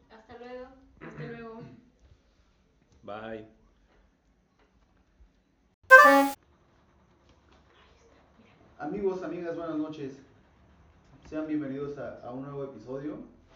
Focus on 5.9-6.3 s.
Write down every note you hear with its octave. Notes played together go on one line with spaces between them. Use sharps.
C5
D5
C#4